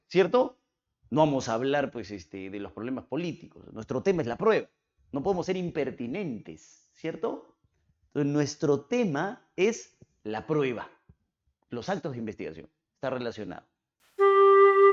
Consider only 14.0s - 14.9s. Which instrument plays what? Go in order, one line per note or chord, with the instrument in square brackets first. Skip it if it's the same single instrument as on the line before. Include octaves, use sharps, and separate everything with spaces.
[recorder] G4